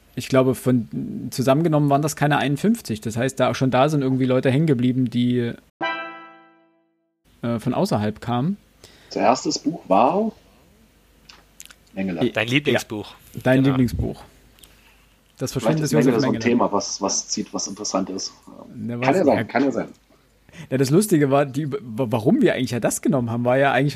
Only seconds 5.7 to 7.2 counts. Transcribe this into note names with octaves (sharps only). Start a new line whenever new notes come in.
E4 E5 G5 B5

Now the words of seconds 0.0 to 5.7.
ich glaube, von zusammengenommen waren das keine 51. Das heißt, da schon da sind irgendwie Leute hängen geblieben, die